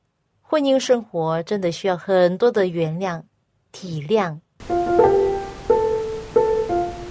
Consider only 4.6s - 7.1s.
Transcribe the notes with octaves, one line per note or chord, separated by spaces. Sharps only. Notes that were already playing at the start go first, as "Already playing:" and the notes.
F4
F4
A4
G4
A4
A4
F4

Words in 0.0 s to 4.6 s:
婚姻生活真的需要很多的原谅、体谅。